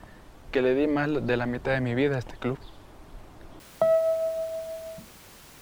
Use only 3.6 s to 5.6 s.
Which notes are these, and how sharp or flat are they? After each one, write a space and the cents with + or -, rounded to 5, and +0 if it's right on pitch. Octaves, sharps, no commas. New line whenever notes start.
E5 -25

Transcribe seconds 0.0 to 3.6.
que le di más de la mitad de mi vida a este club.